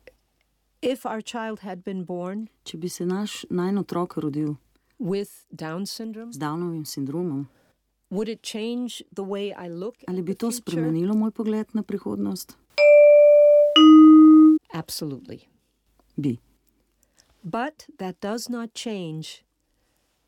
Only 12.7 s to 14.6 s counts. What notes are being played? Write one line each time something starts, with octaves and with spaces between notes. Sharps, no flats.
D5
D#4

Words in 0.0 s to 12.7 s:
If our child had been born Če bi se naš najn otrok rodil with Down syndrome, z Downovim sindromom, would it change the way I look ali bi to spremenilo moj pogled na prihodnost?